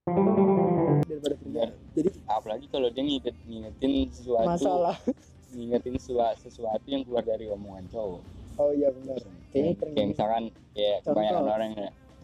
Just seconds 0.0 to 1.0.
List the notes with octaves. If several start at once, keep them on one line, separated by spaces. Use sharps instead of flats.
F3
G3
A3
G3
G3
F3
F3
E3
D3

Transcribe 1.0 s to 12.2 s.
daripada pria. Iya. jadi apalagi kalau dia nginget ngingetin sesuatu. Masalah. Ngingetin sua- sesuatu yang keluar dari omongan cowok. Oh iya benar kayaknya kayak, misalkan ya kebanyakan orang ya